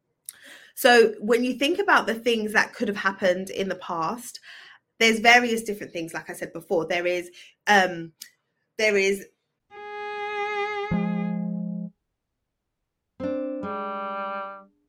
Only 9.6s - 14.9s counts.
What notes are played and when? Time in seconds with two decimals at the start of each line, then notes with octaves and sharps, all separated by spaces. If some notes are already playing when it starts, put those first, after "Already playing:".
9.75 G#4
10.91 F3 G#3
13.20 C4 D4
13.63 G3 G#3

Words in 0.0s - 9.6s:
so when you think about the things that could have happened in the past, there's various different things. Like I said before, there is um, there is